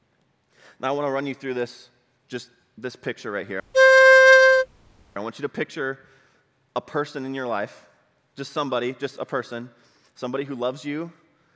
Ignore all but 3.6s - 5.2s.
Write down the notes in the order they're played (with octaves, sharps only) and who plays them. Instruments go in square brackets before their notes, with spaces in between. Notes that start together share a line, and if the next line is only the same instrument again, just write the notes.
[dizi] C5